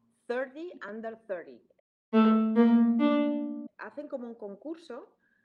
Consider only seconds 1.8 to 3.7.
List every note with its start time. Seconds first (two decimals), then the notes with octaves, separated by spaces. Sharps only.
2.13 A3
2.56 A#3
2.99 D4